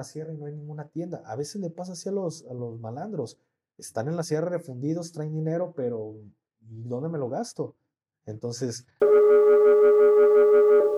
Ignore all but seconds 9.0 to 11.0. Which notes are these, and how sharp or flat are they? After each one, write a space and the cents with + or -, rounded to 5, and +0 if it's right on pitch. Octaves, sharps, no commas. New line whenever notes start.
G#4 +15 D5 +0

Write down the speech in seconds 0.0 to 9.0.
la sierra y no hay ninguna tienda. A veces le pasa así a los, a los malandros. están en la sierra refundidos, traen dinero, pero ¿dónde me lo gasto? Entonces,